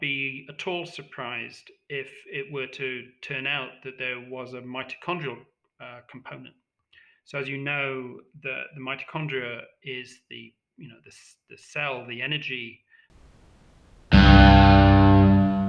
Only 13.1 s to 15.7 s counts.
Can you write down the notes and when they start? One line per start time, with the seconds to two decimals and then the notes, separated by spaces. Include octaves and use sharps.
14.13 C2 G2 G3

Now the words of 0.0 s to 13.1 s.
be at all surprised if it were to turn out that there was a mitochondrial uh, component. So, as you know, the, the mitochondria is the you know the, the cell, the energy